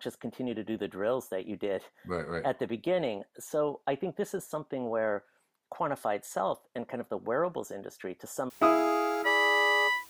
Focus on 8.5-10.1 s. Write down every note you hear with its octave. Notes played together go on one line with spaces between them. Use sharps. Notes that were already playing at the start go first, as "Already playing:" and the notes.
E4 G#4 F5 D#6
G#4 D5 B5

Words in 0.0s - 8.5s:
just continue to do the drills that you did right, at the beginning. So, I think this is something where quantified self and kind of the wearables industry to some